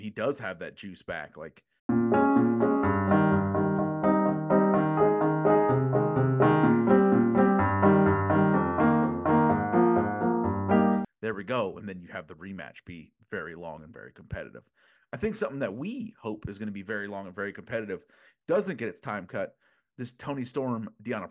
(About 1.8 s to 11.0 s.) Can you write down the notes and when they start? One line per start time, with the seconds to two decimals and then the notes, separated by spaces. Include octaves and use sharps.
1.89 A#2
2.12 G#3 C#4
2.36 A#2
2.60 G#3 C#4
2.83 G2
3.07 D#3 G3
3.31 G2
3.55 D#3 G3
3.79 D#3
4.02 G3 C4 D#4
4.26 D#3
4.50 G3 C4 D#4
4.74 D#3
4.97 G#3 D#4 G#4
5.21 D#3
5.45 G#3 D#4 G#4
5.69 C3
5.93 D#3 G#3
6.16 C3
6.40 D#3 G#3
6.63 A#2
6.87 G3 C4 G4
7.12 A#2
7.35 G3 C4 G4
7.59 G2
7.82 D#3 G3
8.06 G2
8.30 D#3 G3
8.54 F2
8.78 D#3 A#3
9.02 F2
9.26 D#3 A#3
9.50 G#2
9.73 F3 A#3
9.96 G#2
10.21 F3 A#3
10.44 G2
10.69 G3 A#3 D#4 G4